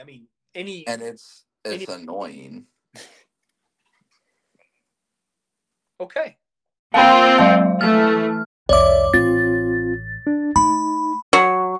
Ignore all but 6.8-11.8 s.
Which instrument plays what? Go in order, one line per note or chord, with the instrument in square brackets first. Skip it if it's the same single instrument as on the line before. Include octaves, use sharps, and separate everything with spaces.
[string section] A#3 C4 F4 [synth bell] F5 G5
[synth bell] F#3 G#3 F5
[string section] E3 A3 [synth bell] F6
[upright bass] C2 F2 [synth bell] C#5 D6 [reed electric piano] D5 E5
[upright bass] A1 [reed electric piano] C4 F4 [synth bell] A6
[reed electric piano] D4
[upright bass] A3 [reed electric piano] D#4 [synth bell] B5
[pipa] F#3